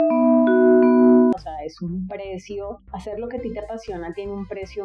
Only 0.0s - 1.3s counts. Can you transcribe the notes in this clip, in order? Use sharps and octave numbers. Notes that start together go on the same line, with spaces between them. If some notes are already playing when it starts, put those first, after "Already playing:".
Already playing: D#4 E5
B3
F#4
B3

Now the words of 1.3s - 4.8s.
o sea, es un precio, hacer lo que a ti te apasiona tiene un precio